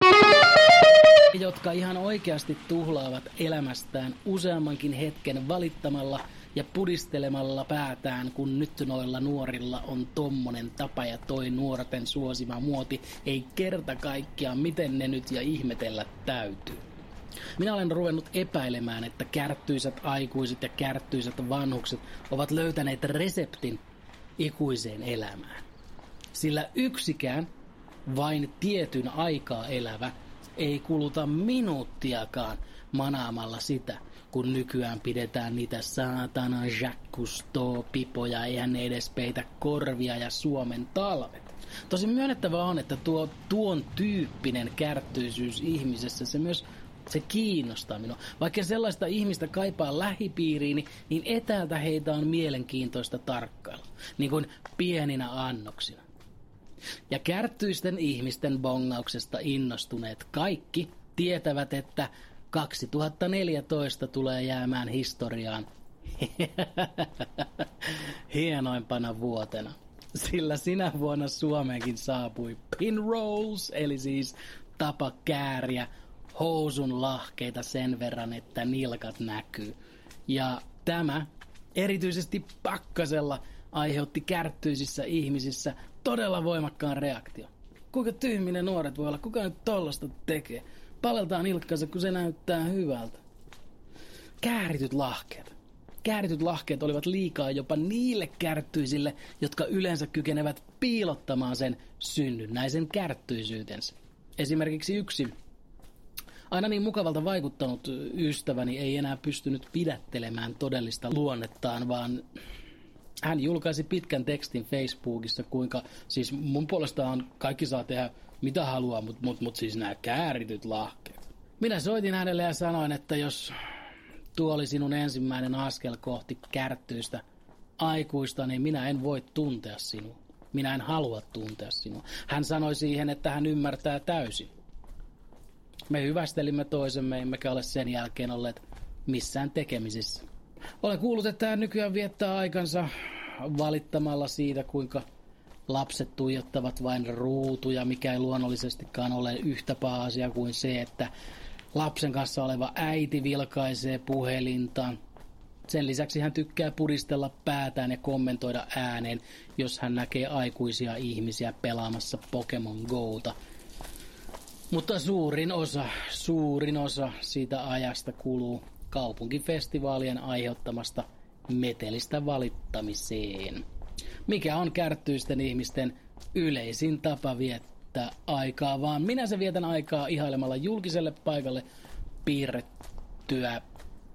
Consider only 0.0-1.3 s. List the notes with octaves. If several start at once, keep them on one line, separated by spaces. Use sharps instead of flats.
F#4
G#4
G#4
D5
F5
D#5
F5
D#5
D#5
D5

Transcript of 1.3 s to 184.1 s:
jotka ihan oikeasti tuhlaavat elämästään useammankin hetken valittamalla– ja pudistelemalla päätään, kun nyt noilla nuorilla on tommonen tapa ja toi nuorten suosima muoti, ei kerta kaikkiaan miten ne nyt ja ihmetellä täytyy. Minä olen ruvennut epäilemään, että kärttyisät aikuiset ja kärttyisät vanhukset ovat löytäneet reseptin ikuiseen elämään. Sillä yksikään vain tietyn aikaa elävä ei kuluta minuuttiakaan manaamalla sitä, kun nykyään pidetään niitä saatana Jacques pipoja, eihän ne edes peitä korvia ja Suomen talvet. Tosi myönnettävä on, että tuo tuon tyyppinen kärttyisyys ihmisessä, se myös se kiinnostaa minua. Vaikka sellaista ihmistä kaipaa lähipiiriini, niin etäältä heitä on mielenkiintoista tarkkailla, niin kuin pieninä annoksina. Ja kärttyisten ihmisten bongauksesta innostuneet kaikki tietävät, että 2014 tulee jäämään historiaan hienoimpana vuotena. Sillä sinä vuonna Suomeenkin saapui pin rolls, eli siis tapa kääriä housun lahkeita sen verran, että nilkat näkyy. Ja tämä erityisesti pakkasella aiheutti kärttyisissä ihmisissä todella voimakkaan reaktio. Kuinka tyhminen nuoret voi olla, kuka nyt tollasta tekee? Paleltaa nilkkansa, kun se näyttää hyvältä. Käärityt lahkeet. Käärityt lahkeet olivat liikaa jopa niille kärttyisille, jotka yleensä kykenevät piilottamaan sen synnynnäisen kärttyisyytensä. Esimerkiksi yksi aina niin mukavalta vaikuttanut ystäväni ei enää pystynyt pidättelemään todellista luonnettaan, vaan hän julkaisi pitkän tekstin Facebookissa, kuinka siis mun puolestaan kaikki saa tehdä mitä haluaa, mutta mut, mut siis nämä käärityt lahkeet. Minä soitin hänelle ja sanoin, että jos tuo oli sinun ensimmäinen askel kohti kärttyistä aikuista, niin minä en voi tuntea sinua. Minä en halua tuntea sinua. Hän sanoi siihen, että hän ymmärtää täysin. Me hyvästelimme toisemme, emmekä ole sen jälkeen olleet missään tekemisissä. Olen kuullut, että hän nykyään viettää aikansa valittamalla siitä, kuinka lapset tuijottavat vain ruutuja, mikä ei luonnollisestikaan ole yhtä paha asia kuin se, että lapsen kanssa oleva äiti vilkaisee puhelinta. Sen lisäksi hän tykkää puristella päätään ja kommentoida ääneen, jos hän näkee aikuisia ihmisiä pelaamassa Pokemon Gota. Mutta suurin osa, suurin osa siitä ajasta kuluu kaupunkifestivaalien aiheuttamasta metelistä valittamiseen. Mikä on kärttyisten ihmisten yleisin tapa viettää aikaa, vaan minä se vietän aikaa ihailemalla julkiselle paikalle piirrettyä